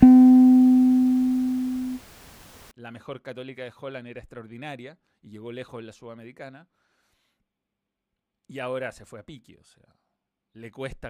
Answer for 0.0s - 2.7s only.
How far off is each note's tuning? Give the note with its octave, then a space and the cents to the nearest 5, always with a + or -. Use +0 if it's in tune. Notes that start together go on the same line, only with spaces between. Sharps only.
C4 -45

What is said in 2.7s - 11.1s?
la mejor católica de Holland era extraordinaria y llegó lejos en la Sudamericana. Y ahora se fue a pique, o sea, le cuesta